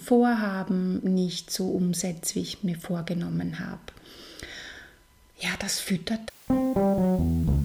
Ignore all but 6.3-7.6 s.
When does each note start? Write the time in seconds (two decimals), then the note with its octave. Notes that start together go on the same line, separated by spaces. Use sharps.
6.50 C4
6.76 G3
6.98 F#3
7.19 E2
7.47 C#2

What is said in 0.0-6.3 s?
Vorhaben nicht so umsetze, wie ich mir vorgenommen habe, ja, das füttert